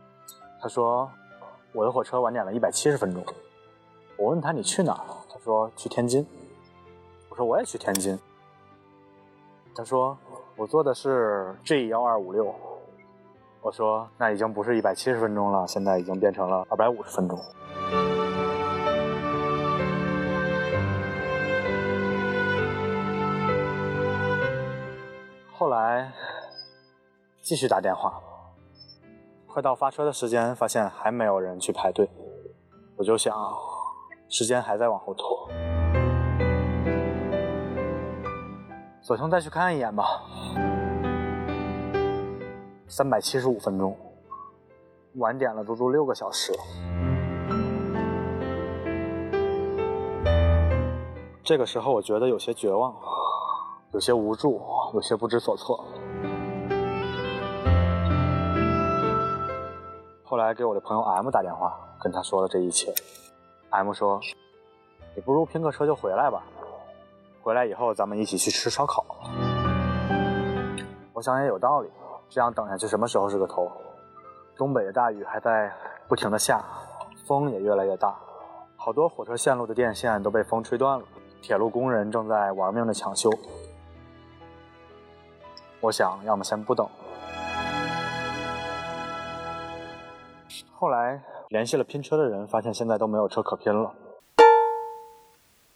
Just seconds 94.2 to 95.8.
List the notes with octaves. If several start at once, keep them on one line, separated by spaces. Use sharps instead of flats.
A#4 A5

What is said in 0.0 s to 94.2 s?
他说我的火车晚点了一百七十分钟。我问他你去哪儿？他说去天津。我说我也去天津。他说 我坐的是 G 幺二五六。我说那已经不是一百七十分钟了，现在已经变成了二百五十分钟。来继续打电话，快到发车的时间，发现还没有人去排队，我就想，时间还在往后拖，索性再去看一眼吧。三百七十五分钟，晚点了足足六个小时。这个时候，我觉得有些绝望。有些无助，有些不知所措。后来给我的朋友 M 打电话，跟他说了这一切。M 说：“你不如拼个车就回来吧，回来以后咱们一起去吃烧烤。”我想也有道理，这样等下去什么时候是个头？东北的大雨还在不停的下，风也越来越大，好多火车线路的电线都被风吹断了，铁路工人正在玩命的抢修。我想要么先不等。后来联系了拼车的人，发现现在都没有车可拼了，